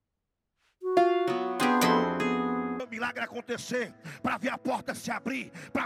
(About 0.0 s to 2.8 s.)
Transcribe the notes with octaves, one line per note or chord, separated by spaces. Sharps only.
F#4
F4 F5
F#3 B3
B3 C4 D4 G4 G#4
F2 C4 E4 F#4 C6
B3 G#4